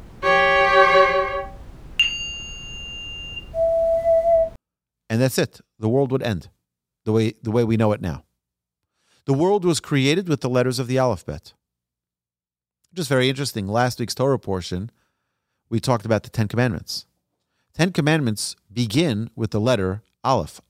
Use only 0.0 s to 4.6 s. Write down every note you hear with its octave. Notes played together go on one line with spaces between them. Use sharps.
G4 C#5
F7
E5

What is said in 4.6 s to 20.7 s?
and that's it. The world would end the way, the way we know it now. The world was created with the letters of the alphabet. Just very interesting. Last week's Torah portion, we talked about the Ten Commandments. Ten Commandments begin with the letter Aleph,